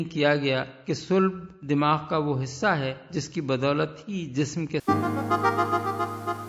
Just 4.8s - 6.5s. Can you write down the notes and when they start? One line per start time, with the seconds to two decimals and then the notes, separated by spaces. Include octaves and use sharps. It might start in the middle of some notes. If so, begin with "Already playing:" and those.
4.88 G#2 D#3 A#3 G4
5.02 F4
5.15 C#4
5.30 F4 G#4
5.43 G4 A#4
5.57 F4 G#4
5.72 F4 G#4
5.85 G4
5.99 F4 G#4
6.27 F4 G#4